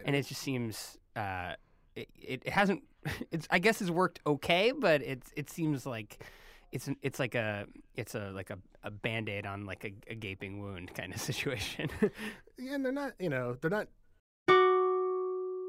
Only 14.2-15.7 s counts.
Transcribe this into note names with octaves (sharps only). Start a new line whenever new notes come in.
F#4 C#6 D6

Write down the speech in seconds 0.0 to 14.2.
And it just seems uh, it, it hasn't. It's I guess it's worked okay, but it's it seems like it's an- it's like a it's a like a, a band aid on like a, a gaping wound kind of situation. Yeah, and they're not, you know, they're not